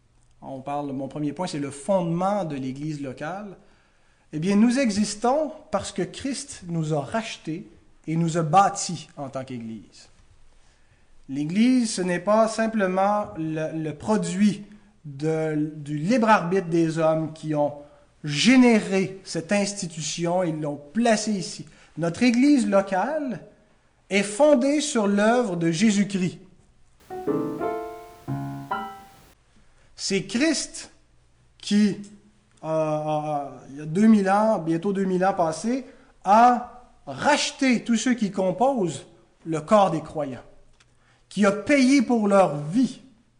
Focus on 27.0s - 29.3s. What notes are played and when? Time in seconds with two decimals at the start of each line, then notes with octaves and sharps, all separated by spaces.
27.10 F#4
27.27 C3 D#3 E3 A3 D4
27.59 E4 F4 A4
28.28 C#2
28.71 G5 B5 E6 F6